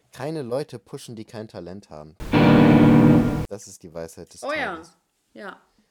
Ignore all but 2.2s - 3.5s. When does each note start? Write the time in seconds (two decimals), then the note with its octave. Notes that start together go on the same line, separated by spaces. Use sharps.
2.33 A#2 D3 D#3 G3 A#3 B3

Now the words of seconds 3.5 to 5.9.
Das ist die Weisheit des Oh ja. Tages. Ja.